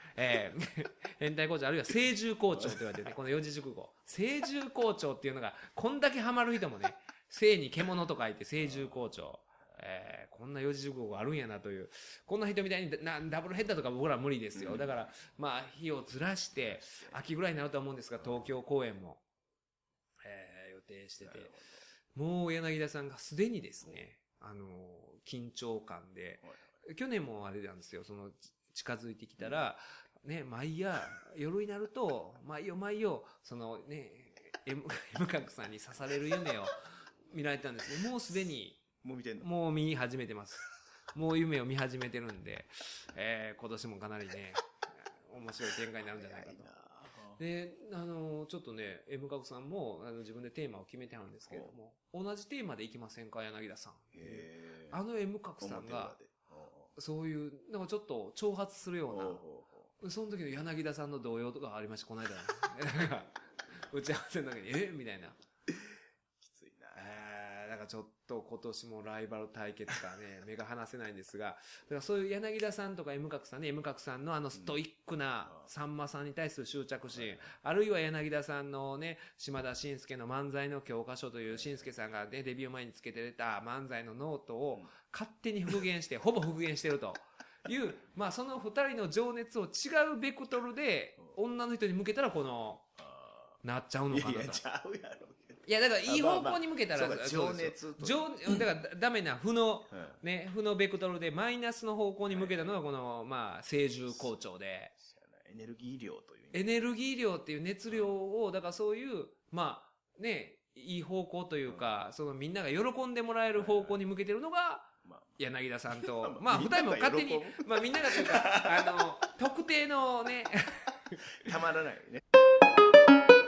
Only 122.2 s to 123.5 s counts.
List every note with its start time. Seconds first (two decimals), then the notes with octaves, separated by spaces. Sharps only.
122.34 C5
122.62 G#5
122.77 G#4
122.94 D5
123.08 C#4
123.29 B4